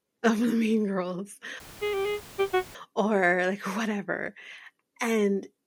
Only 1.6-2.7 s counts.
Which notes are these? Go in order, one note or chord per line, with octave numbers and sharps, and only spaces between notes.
G#4
G4
G#4
G4
F#4